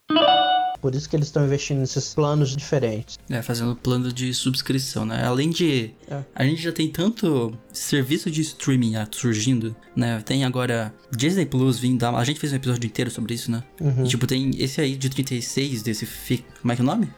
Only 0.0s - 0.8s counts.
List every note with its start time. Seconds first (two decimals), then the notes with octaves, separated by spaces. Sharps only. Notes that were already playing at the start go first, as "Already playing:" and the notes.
0.10 D#4
0.16 E4
0.22 D5
0.28 F#5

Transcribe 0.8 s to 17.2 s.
Por isso que eles estão investindo nesses planos diferentes. É, fazendo plano de subscrição, né? Além de. É. A gente já tem tanto serviço de streaming ah, surgindo, né? Tem agora Disney Plus vindo. A gente fez um episódio inteiro sobre isso, né? Uhum. E, tipo, tem esse aí de 36 desse. Fi, como é que é o nome?